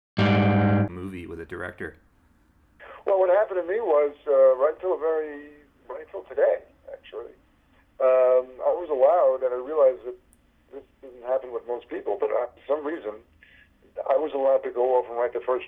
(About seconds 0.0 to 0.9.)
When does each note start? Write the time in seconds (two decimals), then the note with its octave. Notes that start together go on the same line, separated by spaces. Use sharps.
0.18 G#2 G3